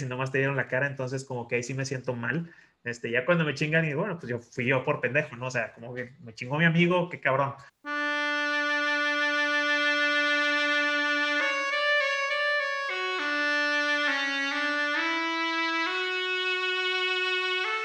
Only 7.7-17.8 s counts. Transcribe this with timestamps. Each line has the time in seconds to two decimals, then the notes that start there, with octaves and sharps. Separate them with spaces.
7.86 D4
11.41 C#5
11.71 D5
12.01 C#5
12.30 D5
12.60 C#5
12.90 F#4
13.19 D4
14.08 C#4
14.52 D4
14.98 E4
15.86 F#4
17.65 A4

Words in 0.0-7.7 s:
y nomás te dieron la cara, entonces como que ahí sí me siento mal. Este, ya cuando me chingan y bueno, pues yo fui yo por pendejo, ¿no? O sea, como que me chingó mi amigo, qué cabrón,